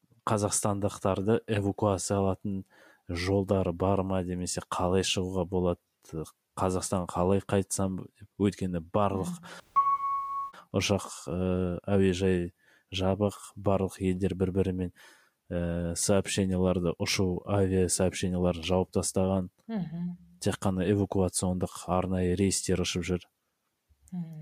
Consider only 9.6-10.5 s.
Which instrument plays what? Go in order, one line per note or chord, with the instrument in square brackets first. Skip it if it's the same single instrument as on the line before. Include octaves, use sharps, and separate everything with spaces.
[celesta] C#6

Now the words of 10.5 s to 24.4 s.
ұшақ ә, әуежай жабық барлық елдер бір бірімен ә, сообщенияларды ұшу авиа сообщенияларын жауып тастаған. Мхм. Тек қана эвакуациондық арнайы рейстер ұшып жүр.